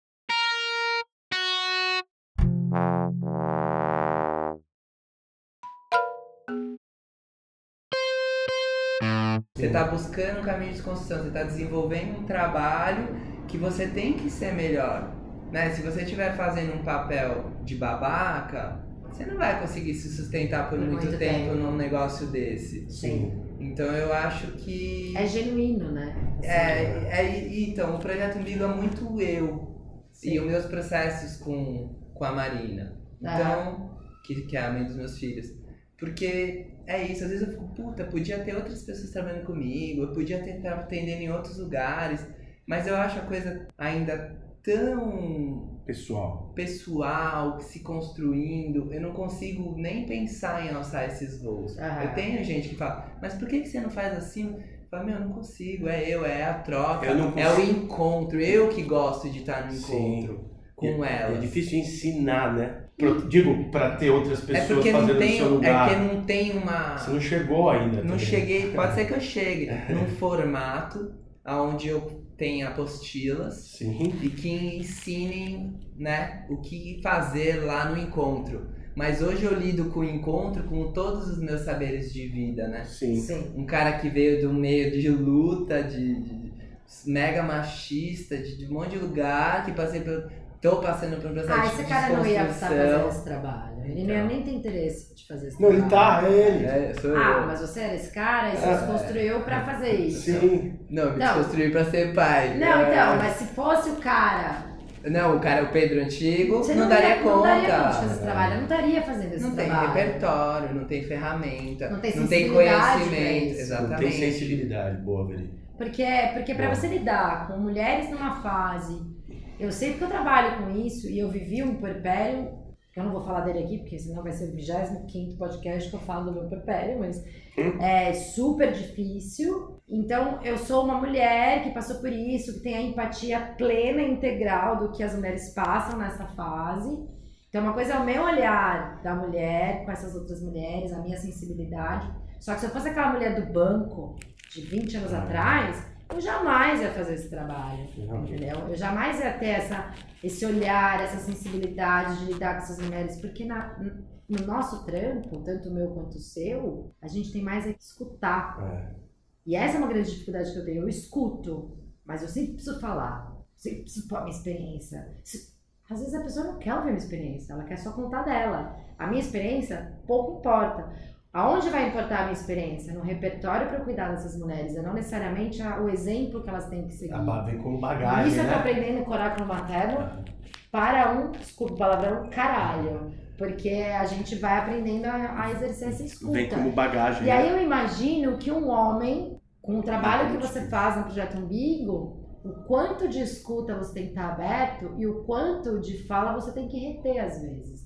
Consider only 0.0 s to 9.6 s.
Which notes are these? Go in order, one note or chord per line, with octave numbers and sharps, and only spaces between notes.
A#4
F#4
C3 F3
F2
D#2
B5
A#4 B4 D5 F5 B5 F6
B3 G#4
C5
C5
A2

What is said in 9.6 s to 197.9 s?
Você tá buscando um caminho de desconstrução, você tá desenvolvendo um trabalho que você tem que ser melhor. Né? Se você estiver fazendo um papel de babaca, você não vai conseguir se sustentar por, Por muito, muito tempo, tempo. num negócio desse. Sim. Então eu acho que. É genuíno, né? Assim, É, é, então, o projeto Umbigo é muito eu Sim. e os meus processos com, com a Marina. Então, que, que é a mãe dos meus filhos. Porque é isso, às vezes eu fico, puta, podia ter outras pessoas trabalhando comigo, eu podia ter estar atendendo em outros lugares, mas eu acho a coisa ainda tão Pessoal. pessoal, se construindo, eu não consigo nem pensar em alçar esses voos. Aham. Eu tenho gente que fala, mas por que, você não faz assim? Eu falo, meu, eu não consigo, é eu, é a troca, Eu não é o encontro, eu que gosto de estar no Sim. encontro com é, elas. É difícil ensinar, né? Pro- digo, pra ter outras É pessoas porque não fazendo tem, no seu é lugar. porque não tem uma. Você não chegou ainda. Não também. cheguei, pode ser que eu chegue num formato onde eu tenha apostilas Sim. e que ensinem, né, o que fazer lá no encontro. Mas hoje eu lido com o encontro com todos os meus saberes de vida, né? Sim. Sim. Um cara que veio do meio de luta, de, de mega machista, de, de um monte de lugar, que passei por. tô passando por um processo Ah, de esse cara não ia estar desconstrução. fazendo esse trabalho. Ele não ia nem ter interesse de fazer esse Não, ele tá, é ele. É, sou Ah, eu. mas você era esse cara e se Ah, desconstruiu pra fazer isso. Sim. Não, me Não. desconstruí pra ser pai. Não, É. então, mas se fosse o cara. Não, o cara é o Pedro Antigo, Você não, não, daria ia- conta. Não daria conta de fazer esse trabalho. Eu não estaria fazendo esse Não tem trabalho. repertório, não tem ferramenta, Não tem não tem conhecimento. isso. Não Exatamente. tem sensibilidade boa, Veri. Porque, porque para você lidar com mulheres numa fase. Eu sei porque eu trabalho com isso e eu vivi um puerpério, que eu não vou falar dele aqui, porque senão vai ser o 25 podcast que eu falo do meu puerpério, mas é super difícil. Então, eu sou uma mulher que passou por isso, que tem a empatia plena e integral do que as mulheres passam nessa fase. Então, uma coisa é o meu olhar da mulher com essas outras mulheres, a minha sensibilidade. Só que se eu fosse aquela mulher do banco de 20 anos atrás, eu jamais ia fazer esse trabalho. Entendeu? Eu jamais ia ter essa, esse olhar, essa sensibilidade de lidar com essas mulheres, porque na, no nosso trampo, tanto o meu quanto o seu, a gente tem mais a escutar. É. E essa é uma grande dificuldade que eu tenho. Eu escuto, mas eu sempre preciso falar, sempre preciso pôr a minha experiência. Às vezes a pessoa não quer ouvir a minha experiência, ela quer só contar dela. A minha experiência pouco importa. Aonde vai importar a minha experiência? No repertório para cuidar dessas mulheres, e não necessariamente o exemplo que elas têm que seguir. A ba- Vem como Por bagagem, isso eu tô né? aprendendo coráculo materno para um, desculpa o palavrão, caralho. Porque a gente vai aprendendo a, a exercer essa escuta. Vem como bagagem. E aí eu imagino que um homem, com o trabalho que você faz no Projeto Umbigo, o quanto de escuta você tem que estar aberto e o quanto de fala você tem que reter às vezes.